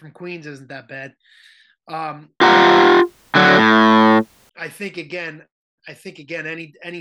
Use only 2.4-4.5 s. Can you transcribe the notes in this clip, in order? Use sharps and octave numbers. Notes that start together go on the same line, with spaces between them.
F4 G4 F#5 A#5
D3 F#3
A2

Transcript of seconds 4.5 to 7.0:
I think again, I think again, any any